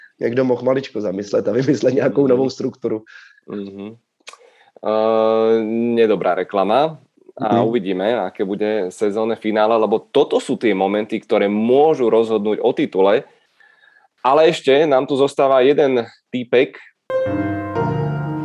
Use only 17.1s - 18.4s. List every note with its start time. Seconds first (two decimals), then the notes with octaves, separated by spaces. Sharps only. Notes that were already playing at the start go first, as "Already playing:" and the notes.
Already playing: C5
17.26 G2 D#3
17.75 D2 D3 F3 A#4
18.26 D#3